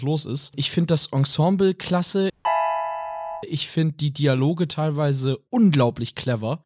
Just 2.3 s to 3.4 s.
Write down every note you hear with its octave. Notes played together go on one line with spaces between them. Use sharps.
E5 F5 G#5 A5 B5